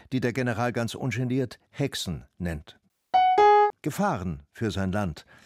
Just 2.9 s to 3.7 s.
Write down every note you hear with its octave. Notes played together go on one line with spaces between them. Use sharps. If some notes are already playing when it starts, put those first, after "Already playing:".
F#5
G#4